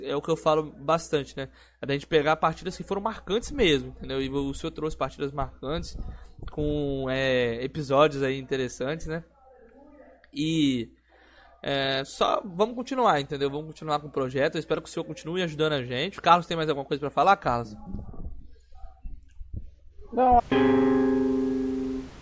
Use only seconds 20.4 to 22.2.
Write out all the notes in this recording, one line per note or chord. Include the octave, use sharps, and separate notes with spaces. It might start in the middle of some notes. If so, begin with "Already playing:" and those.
C4 G4 G#4